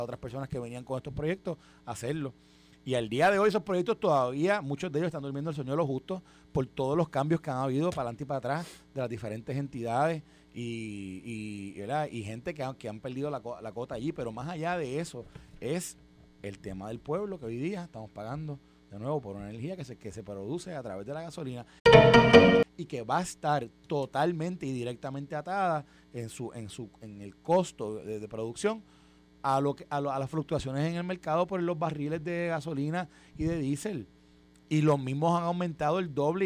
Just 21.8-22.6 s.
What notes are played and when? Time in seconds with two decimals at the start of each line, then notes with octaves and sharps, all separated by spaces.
21.86 A#4
21.93 D#3 A3 A4
22.14 A#3 A#4
22.34 F#2 A#3 A#4